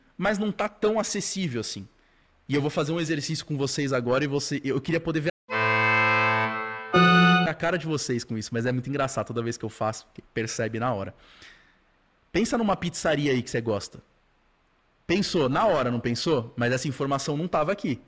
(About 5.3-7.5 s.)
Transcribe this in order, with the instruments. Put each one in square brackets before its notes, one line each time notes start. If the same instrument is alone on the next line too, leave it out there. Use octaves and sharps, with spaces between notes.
[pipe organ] A2 A3 [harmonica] C5
[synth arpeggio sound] F3 F#3 [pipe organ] A4 F#6 [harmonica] F#5 D#6